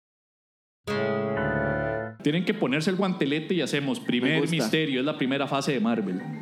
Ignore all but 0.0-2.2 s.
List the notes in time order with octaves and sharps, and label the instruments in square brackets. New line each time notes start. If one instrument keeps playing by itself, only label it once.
[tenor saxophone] A2 [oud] C#3 G#3
[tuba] D2 [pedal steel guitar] F4 A4 B4